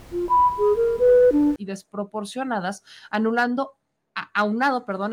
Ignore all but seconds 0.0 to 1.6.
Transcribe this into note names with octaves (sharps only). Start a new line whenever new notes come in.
F4
B5
G#4
A#4
B4
D4